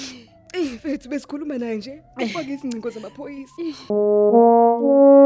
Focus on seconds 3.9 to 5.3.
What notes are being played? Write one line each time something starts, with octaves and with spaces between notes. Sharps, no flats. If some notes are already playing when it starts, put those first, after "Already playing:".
Already playing: G#3
A#3
C#4